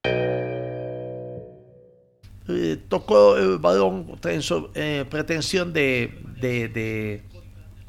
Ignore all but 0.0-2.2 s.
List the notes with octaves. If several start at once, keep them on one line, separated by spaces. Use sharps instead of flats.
B1 D#5 G5